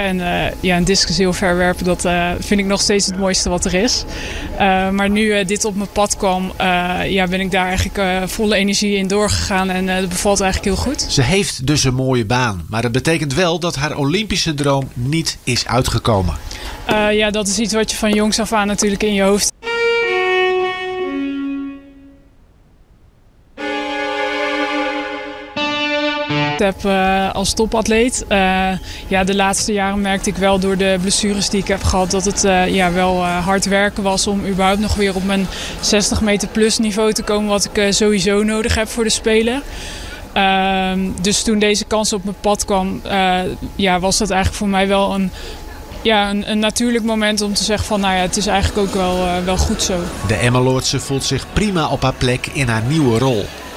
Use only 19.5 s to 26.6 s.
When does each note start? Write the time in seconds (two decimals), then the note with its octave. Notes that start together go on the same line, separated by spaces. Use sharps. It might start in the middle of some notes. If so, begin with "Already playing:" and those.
19.64 A#4
20.05 F#4
20.61 F#4
21.02 C#4
23.58 D4 G#4 C5 C#5
25.57 D4
26.30 D3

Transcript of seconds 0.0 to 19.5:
En eh, ja, een discus heel ver dat vind ik nog steeds het mooiste wat er is. Maar nu dit op mijn pad kwam, ja, ben ik daar eigenlijk volle energie in doorgegaan. En dat bevalt eigenlijk heel goed. Ze heeft dus een mooie baan. Maar dat betekent wel dat haar Olympische droom niet is uitgekomen. Eh, ja, dat is iets wat je van jongs af aan natuurlijk in je hoofd